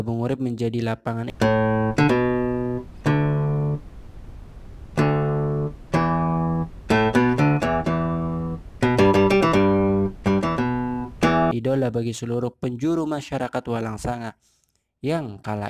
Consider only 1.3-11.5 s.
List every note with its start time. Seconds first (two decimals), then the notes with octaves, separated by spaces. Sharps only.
1.41 A2
1.98 D3
2.09 B2
3.06 D2 D3
4.98 D2 D3
5.94 E2 E3
6.90 A2 A3
7.15 B2 B3
7.38 D2 D3
7.62 E2 E3
7.86 E2 E3
8.83 B2
8.98 G2 G3
9.14 G2 G3
9.30 G3
9.42 E3
9.53 G2 G3
10.26 G2 G3
10.43 E2 E3
10.58 B2
11.23 E2 E3